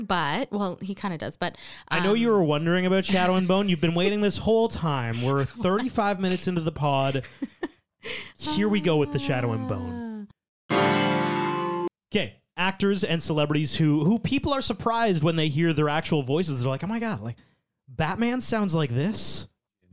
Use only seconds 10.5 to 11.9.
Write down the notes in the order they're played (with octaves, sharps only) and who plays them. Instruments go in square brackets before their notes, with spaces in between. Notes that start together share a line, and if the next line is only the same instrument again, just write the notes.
[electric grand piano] A2 D3 G3 [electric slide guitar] F3 F4